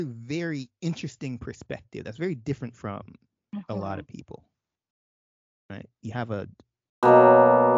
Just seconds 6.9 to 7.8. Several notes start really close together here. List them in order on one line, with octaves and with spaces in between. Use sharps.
B2 A#3 F#3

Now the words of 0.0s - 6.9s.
very interesting perspective that's very different from mm-hmm. a lot of people. Right? You have a